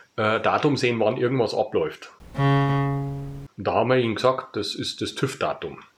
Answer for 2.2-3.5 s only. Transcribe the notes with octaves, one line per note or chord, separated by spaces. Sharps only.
C#3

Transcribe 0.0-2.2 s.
äh, Datum sehen, wann irgendwas abläuft.